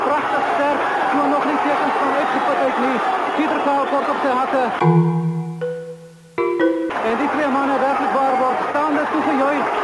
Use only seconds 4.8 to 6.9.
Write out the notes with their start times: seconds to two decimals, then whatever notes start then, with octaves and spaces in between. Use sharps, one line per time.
4.81 D#3 E3 F4 F#5 G#5 C#6
5.61 B4
6.38 F4 G4 A#4
6.60 E4 B4 C5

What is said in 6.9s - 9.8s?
en die twee manne werklik waar word staande toe gejuich.